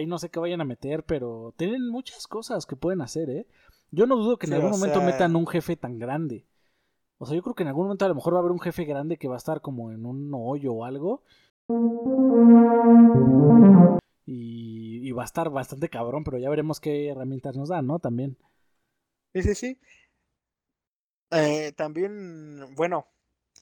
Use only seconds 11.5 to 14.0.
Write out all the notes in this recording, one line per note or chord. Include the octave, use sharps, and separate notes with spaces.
A#3
C4
C4
A#3
C3
C3
D3
A#3
G3
F3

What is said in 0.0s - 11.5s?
no sé qué vayan a meter, pero tienen muchas cosas que pueden hacer, ¿eh? Yo no dudo que en algún momento metan un jefe tan grande. O sea, yo creo que en algún momento a lo mejor va a haber un jefe grande que va a estar como en un hoyo o algo.